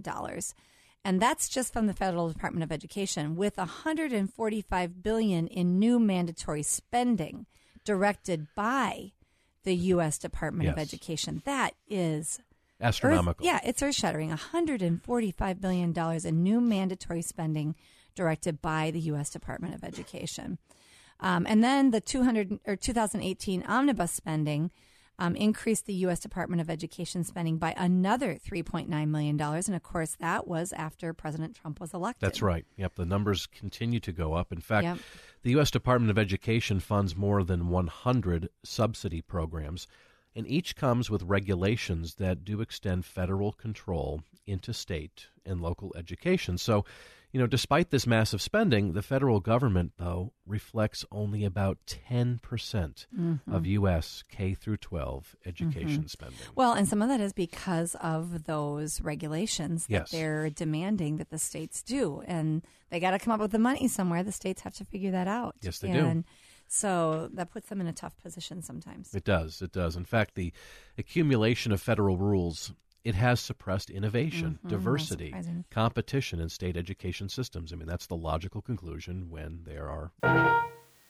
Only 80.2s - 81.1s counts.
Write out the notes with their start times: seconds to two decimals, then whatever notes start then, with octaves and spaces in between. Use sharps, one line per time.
80.23 C3 E3 A#4
80.34 A#4
80.44 A#4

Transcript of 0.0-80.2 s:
dollars. And that's just from the Federal Department of Education with 145 billion in new mandatory spending directed by the US Department of Education. That is Astronomical. Earth, yeah, it's earth shattering. $145 billion in new mandatory spending directed by the U.S. Department of Education. Um, and then the 200 or 2018 omnibus spending um, increased the U.S. Department of Education spending by another $3.9 million. And of course, that was after President Trump was elected. That's right. Yep, the numbers continue to go up. In fact, Yep. the U.S. Department of Education funds more than 100 subsidy programs, and each comes with regulations that do extend federal control into state and local education. So, you know, despite this massive spending, the federal government, though, reflects only about 10% Mm-hmm. of U.S. K through 12 education spending. Well, and some of that is because of those regulations that Yes. they're demanding that the states do. And they got to come up with the money somewhere. The states have to figure that out. Yes, they do. So that puts them in a tough position sometimes. It does. It does. In fact, the accumulation of federal rules it has suppressed innovation, diversity, Mm-hmm. surprising. competition in state education systems. I mean, that's the logical conclusion when there are